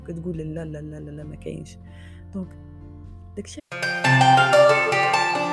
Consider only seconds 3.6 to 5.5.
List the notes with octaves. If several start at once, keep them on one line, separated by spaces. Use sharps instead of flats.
F3
G5
C3 A5
G5
C3 F5
D5
F3 A4
G4
F3
A5
D4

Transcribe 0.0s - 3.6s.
كتقول لا لا لا لا, لا ما كاينش donc داكشي